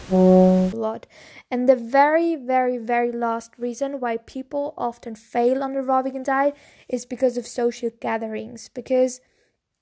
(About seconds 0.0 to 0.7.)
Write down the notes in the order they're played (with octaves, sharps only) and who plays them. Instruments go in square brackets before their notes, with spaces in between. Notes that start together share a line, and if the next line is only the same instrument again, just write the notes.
[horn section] F#3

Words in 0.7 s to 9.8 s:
a lot. And the very, very, very last reason why people often fail on the raw vegan diet is because of social gatherings. Because